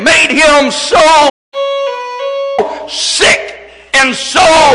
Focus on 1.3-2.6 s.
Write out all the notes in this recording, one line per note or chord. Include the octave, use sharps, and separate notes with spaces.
C#5
B4
C#5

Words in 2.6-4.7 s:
sick and so